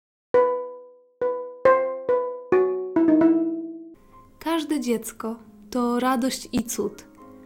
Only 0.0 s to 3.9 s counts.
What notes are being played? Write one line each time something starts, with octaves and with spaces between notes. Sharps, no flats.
B4
B4
C5
B4
F#4
E4
D#4
E4